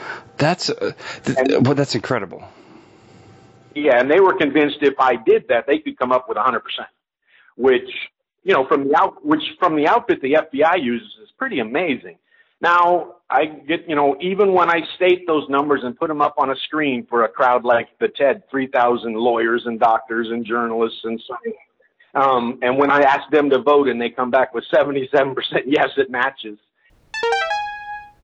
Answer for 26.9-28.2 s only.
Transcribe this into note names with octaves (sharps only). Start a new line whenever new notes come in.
A5
A#4
G5
E5
G#5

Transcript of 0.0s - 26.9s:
That's uh, th- and, well, that's incredible. Yeah, and they were convinced if I did that, they could come up with 100%, which you know from the out which from the outfit the FBI uses is pretty amazing. Now I get you know even when I state those numbers and put them up on a screen for a crowd like the TED, 3,000 lawyers and doctors and journalists and scientists um, and when I ask them to vote and they come back with 77% yes, it matches,